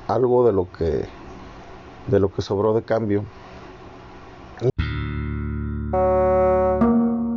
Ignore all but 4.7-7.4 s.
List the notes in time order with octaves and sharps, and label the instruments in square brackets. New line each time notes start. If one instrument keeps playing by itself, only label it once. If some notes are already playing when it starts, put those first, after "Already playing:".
[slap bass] D2 A2
[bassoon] F#3
[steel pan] A#3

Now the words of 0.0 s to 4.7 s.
algo de lo que de lo que sobró de cambio. Y